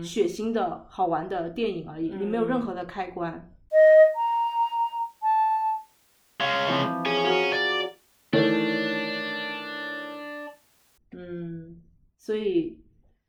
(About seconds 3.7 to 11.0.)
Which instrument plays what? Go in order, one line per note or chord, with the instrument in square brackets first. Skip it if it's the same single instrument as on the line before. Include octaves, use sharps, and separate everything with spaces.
[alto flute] D#5
A#5
A5
[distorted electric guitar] G#3 C#4 [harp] F5
[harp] E3 F3 C4
[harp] G#4 [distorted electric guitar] C#5 G#5
[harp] F4 F#4 A#4
[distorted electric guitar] D5
[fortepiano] D#3 [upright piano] E3 A3 C#5 [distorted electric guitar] D4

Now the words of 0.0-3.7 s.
血腥的好玩的电影而已，你没有任何的开关，